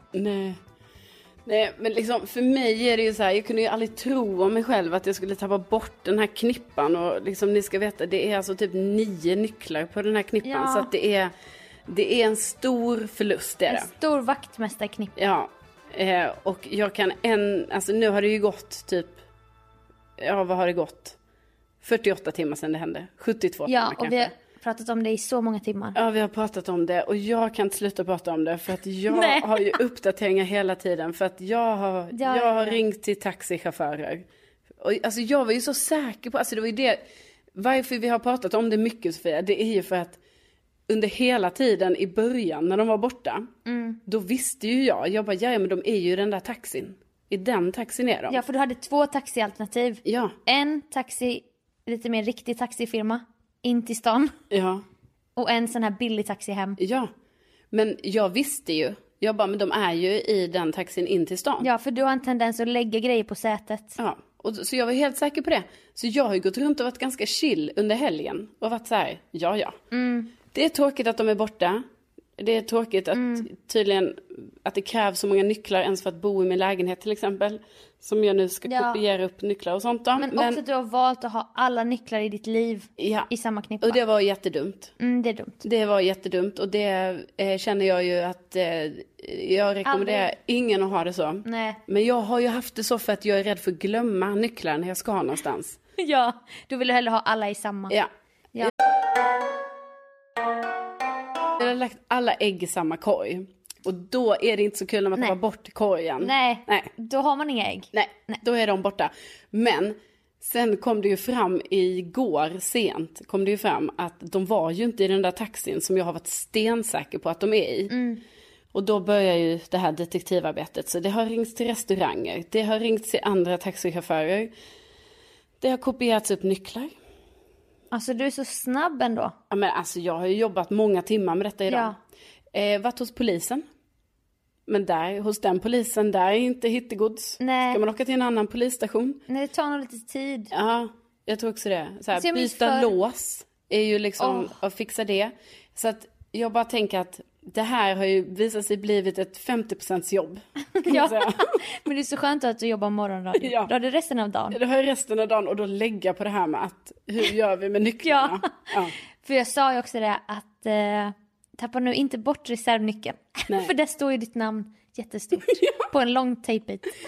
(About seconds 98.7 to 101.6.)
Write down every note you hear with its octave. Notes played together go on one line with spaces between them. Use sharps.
G5
A#4
B3
C#5
A#3
F#4
C4
E4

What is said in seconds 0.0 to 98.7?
Nej. Nej, men liksom för mig är det ju så här, jag kunde ju aldrig tro om mig själv att jag skulle tappa bort den här knippan och liksom ni ska veta, det är alltså typ nio nycklar på den här knippan Ja. så att det är, det är en stor förlust det är En det. stor vaktmästarknipp. Ja, eh, och jag kan en, alltså nu har det ju gått typ, ja vad har det gått? 48 timmar sedan det hände, 72 Ja, timmar och kanske. vi har pratat om det i så många timmar. Ja, vi har pratat om det och jag kan inte sluta prata om det för att jag har ju uppdateringar hela tiden för att jag har, Ja, jag ja, har ja. ringt till taxichaufförer. Och alltså jag var ju så säker på, alltså det var ju det, varför vi har pratat om det mycket Sofia, det är ju för att under hela tiden i början när de var borta, Mm. då visste ju jag, jag bara, ja men de är ju i den där taxin. I den taxin är de. Ja, för du hade två taxialternativ. Ja, En taxi, lite mer riktig taxifirma, in till stan. ja, Och en sån här billig taxi hem. ja. Men jag visste ju, jag bara, men de är ju i den taxin in till stan. Ja, för du har en tendens att lägga grejer på sätet. Ja, och så jag var helt säker på det. Så jag har ju gått runt och varit ganska chill under helgen. Och varit så här, ja ja. Mm. Det är tråkigt att de är borta. Det är tråkigt att Mm. tydligen att det krävs så många nycklar ens för att bo i min lägenhet till exempel. Som jag nu ska Ja. kopiera upp nycklar och sånt då. Men, också att du har valt att ha alla nycklar i ditt liv ja. i samma knippa. Och det var jättedumt. Mm, det är dumt. Det var jättedumt och det eh, känner jag ju att eh, jag rekommenderar Aldrig. ingen att ha det så. Nej. Men jag har ju haft det så för att jag är rädd för att glömma nycklar när jag ska någonstans. Ja, du vill hellre ha alla i samma. Ja. Ja.